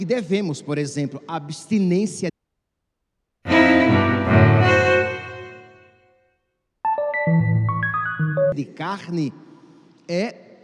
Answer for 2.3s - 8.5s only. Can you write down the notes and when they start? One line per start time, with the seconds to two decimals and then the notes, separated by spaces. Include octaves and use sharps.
3.45 F2 D#4 E4
3.86 G2 B2
4.26 F#2 A2 D3
4.61 F#4 C5
6.85 A5
6.98 D5
7.14 B6
7.27 E3
7.40 A2
7.56 A2
7.69 C#6
7.83 G#6
7.94 D#6
8.06 F#6
8.20 D#3
8.37 C#5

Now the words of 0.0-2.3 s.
devemos, por exemplo, abstinência